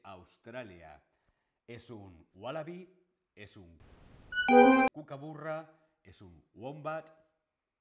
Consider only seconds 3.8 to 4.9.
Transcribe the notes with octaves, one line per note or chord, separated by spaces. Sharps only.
F#6
B3 G#4 B4 G5
C4 C5